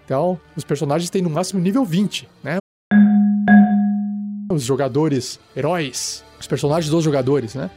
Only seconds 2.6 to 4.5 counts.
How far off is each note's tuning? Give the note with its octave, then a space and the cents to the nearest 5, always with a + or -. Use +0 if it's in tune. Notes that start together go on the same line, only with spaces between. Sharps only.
G#3 -15
G#3 -20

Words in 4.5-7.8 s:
Os jogadores heróis os personagens dos jogadores, né?